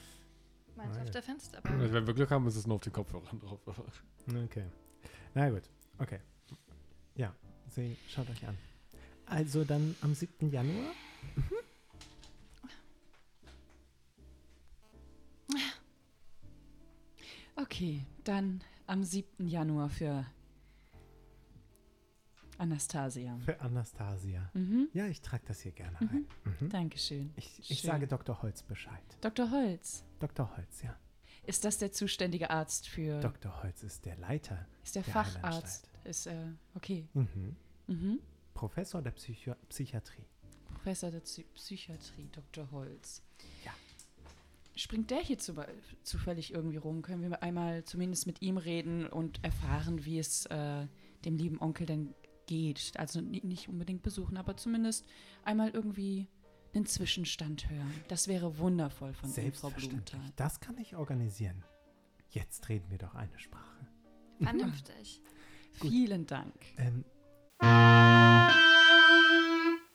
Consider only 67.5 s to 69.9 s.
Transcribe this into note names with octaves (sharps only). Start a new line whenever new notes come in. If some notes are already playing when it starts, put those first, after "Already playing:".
A#2 F4
E4 G6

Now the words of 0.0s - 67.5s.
Meinst du Ah, auf ja. der Fensterbank? Also wenn wir Glück haben, ist es nur auf den Kopfhörern drauf. Okay. Na gut. Okay. Ja, Sie, schaut euch an. Also dann am 7. Januar? Okay, dann am 7. Januar für Anastasia. Für Anastasia. Mhm. Ja, ich trage das hier gerne ein. Mhm. Dankeschön. Ich, ich sage Dr. Holz Bescheid. Dr. Holz, Dr. Holz, ja. ist das der zuständige Arzt für. Dr. Holz ist der Leiter. ist der der Facharzt. Ist äh, okay. Mhm. Mhm. Professor der Psycho Psychiatrie. Professor der Psy Psychiatrie, Dr. Holz. Ja. Springt der hier zu, zufällig irgendwie rum? Können wir einmal zumindest mit ihm reden und erfahren, wie es äh, dem lieben Onkel denn geht? Also ni- nicht unbedingt besuchen, aber zumindest einmal irgendwie einen Zwischenstand hören. Das wäre wundervoll von Ihnen, Frau Selbstverständlich. Blumenthal. Das kann ich organisieren. Jetzt reden wir doch eine Sprache. Vernünftig. Vielen Dank. Ähm,